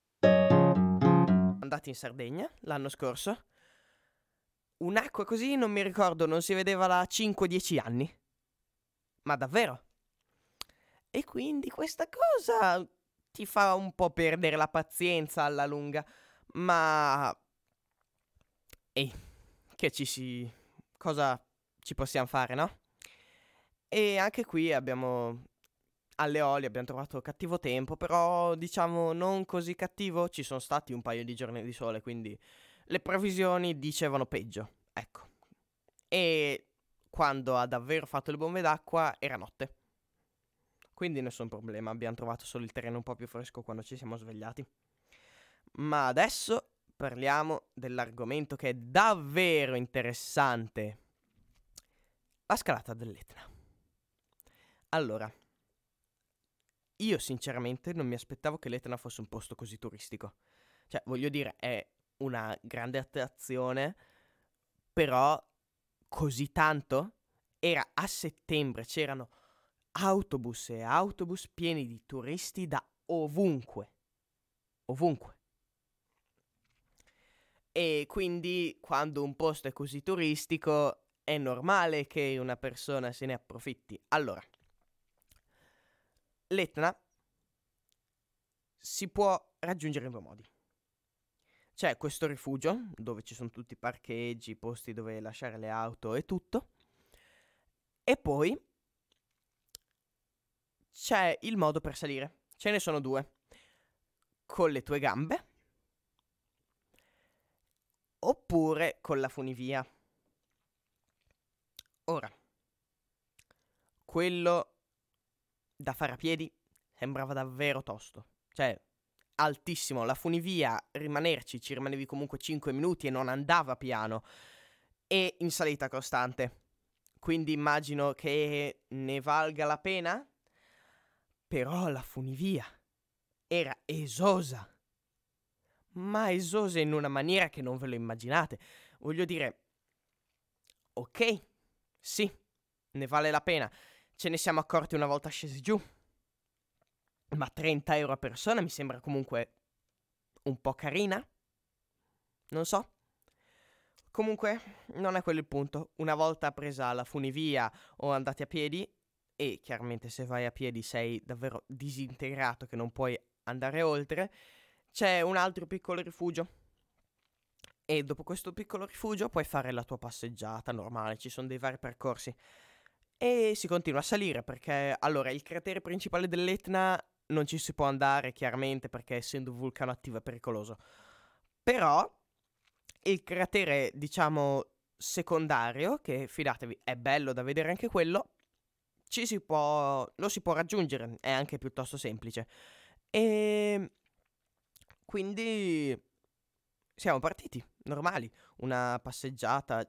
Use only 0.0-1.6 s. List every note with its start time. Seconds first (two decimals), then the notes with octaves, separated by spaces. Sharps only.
0.23 F#2 C#5 D#5
0.50 C#3 F3
0.75 F#2
1.01 C#3 F3
1.27 F#2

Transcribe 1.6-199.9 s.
andati in Sardegna, l'anno scorso, un'acqua così, non mi ricordo, non si vedeva da 5-10 anni. Ma davvero? E quindi questa cosa ti fa un po' perdere la pazienza alla lunga. Ma... Ehi, che ci si... cosa ci possiamo fare, no? E anche qui abbiamo alle Oli abbiamo trovato cattivo tempo, però diciamo non così cattivo, ci sono stati un paio di giorni di sole, quindi le previsioni dicevano peggio, ecco. E quando ha davvero fatto le bombe d'acqua era notte. Quindi nessun problema, abbiamo trovato solo il terreno un po' più fresco quando ci siamo svegliati. Ma adesso parliamo dell'argomento che è davvero interessante. La scalata dell'Etna. Allora, io sinceramente non mi aspettavo che l'Etna fosse un posto così turistico. Cioè, voglio dire, è una grande attrazione, però così tanto? Era a settembre, c'erano autobus e autobus pieni di turisti da ovunque. Ovunque. E quindi quando un posto è così turistico è normale che una persona se ne approfitti. Allora, l'Etna si può raggiungere in due modi. C'è questo rifugio dove ci sono tutti i parcheggi, posti dove lasciare le auto e tutto. E poi c'è il modo per salire. Ce ne sono due. Con le tue gambe oppure con la funivia. Ora, quello da fare a piedi sembrava davvero tosto. Cioè, altissimo. La funivia, rimanerci, ci rimanevi comunque 5 minuti e non andava piano. E in salita costante. Quindi immagino che ne valga la pena. Però la funivia era esosa. Ma esosa in una maniera che non ve lo immaginate. Voglio dire, ok, sì, ne vale la pena. Ce ne siamo accorti una volta scesi giù. Ma 30 euro a persona mi sembra comunque un po' carina. Non so. Comunque, non è quello il punto. Una volta presa la funivia o andati a piedi, e chiaramente se vai a piedi sei davvero disintegrato che non puoi andare oltre, c'è un altro piccolo rifugio. E dopo questo piccolo rifugio puoi fare la tua passeggiata normale, ci sono dei vari percorsi. E si continua a salire perché, allora, il cratere principale dell'Etna non ci si può andare chiaramente perché essendo un vulcano attivo è pericoloso. Però il cratere, diciamo, secondario, che fidatevi è bello da vedere anche quello, ci si può, lo si può raggiungere, è anche piuttosto semplice. E quindi siamo partiti, normali, una passeggiata.